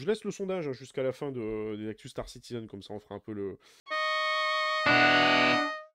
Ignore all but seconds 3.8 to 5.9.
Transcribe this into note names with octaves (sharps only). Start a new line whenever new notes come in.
D#5 C#6
B2 D4 E4 F#5